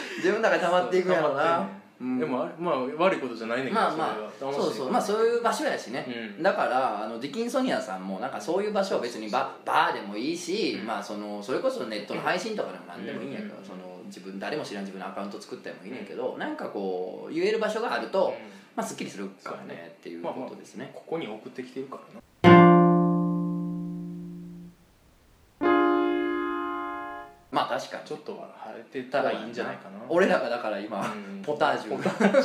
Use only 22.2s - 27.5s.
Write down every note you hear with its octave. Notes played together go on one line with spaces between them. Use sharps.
F3 D4
D4 F4 G#4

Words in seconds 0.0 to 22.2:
自分の中で溜まっていくんやろうなうん。でもあれまあ悪いことじゃないねんけどまあまあそれは。楽しいそうそうまあそういう場所やしね、うん。だからあのディキンソニアさんもなんかそういう場所は別にババーでもいいし、うん。まあそのそれこそネットの配信とかでも何でもいいんやけど、うん。その自分誰も知らん自分のアカウント作ってもいいねんけど、なんかこう言える場所があると、うんまあすっきりするからねっていうことですね、ここに送ってきてるからな。